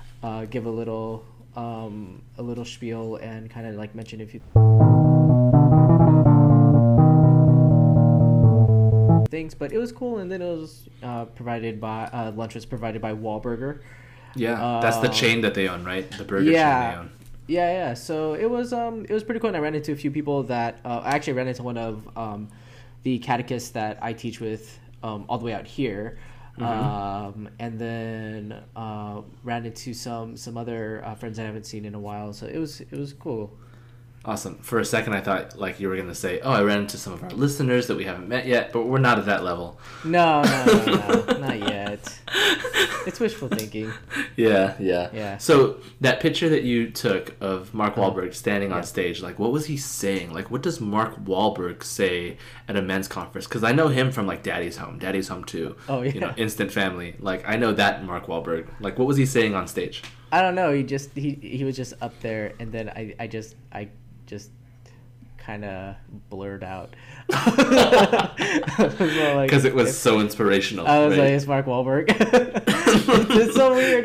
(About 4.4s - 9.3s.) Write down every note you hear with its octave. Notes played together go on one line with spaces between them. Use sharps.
A2
B2 D#3
B2
B2
B2 D3
D#3
B2
E3
B2 E3
D#3
A#2 D3
A#2
A#2
B2 D#3
B2
B2
A#2
A#2
A#2
A2
A2
A2
E3